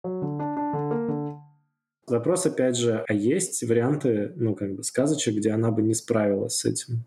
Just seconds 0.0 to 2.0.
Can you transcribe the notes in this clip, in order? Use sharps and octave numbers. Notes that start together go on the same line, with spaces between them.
F#3
D3
D4
D4
D3
A#3
D3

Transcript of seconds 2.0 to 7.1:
Вопрос, опять же, а есть варианты, ну, как бы, сказочек, где она бы не справилась с этим?